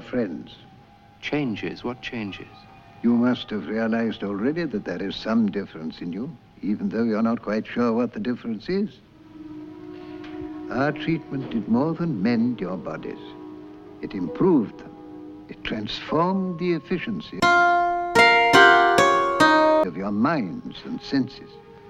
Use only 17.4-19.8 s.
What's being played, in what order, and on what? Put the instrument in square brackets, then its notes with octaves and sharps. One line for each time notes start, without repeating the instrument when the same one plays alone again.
[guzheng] F4
A#4 F5
F4 G4 F#5
C#5
D#4